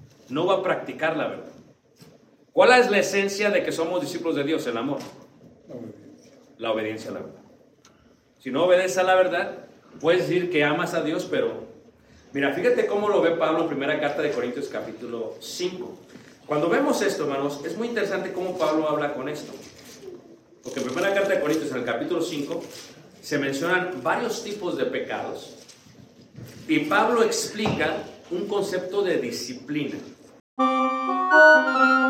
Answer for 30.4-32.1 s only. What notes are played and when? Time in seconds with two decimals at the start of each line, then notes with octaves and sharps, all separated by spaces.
30.59 C4 D6
30.83 C4
31.08 F#4
31.31 D#4 F#6
31.55 C4
31.67 F6
31.75 E6
31.78 C4 F6